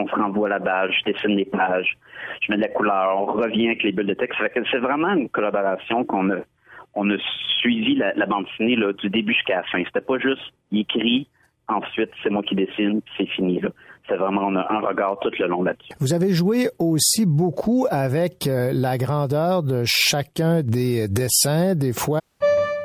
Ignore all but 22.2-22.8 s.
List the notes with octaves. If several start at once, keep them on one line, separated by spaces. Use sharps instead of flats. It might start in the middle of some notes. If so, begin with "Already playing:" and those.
D5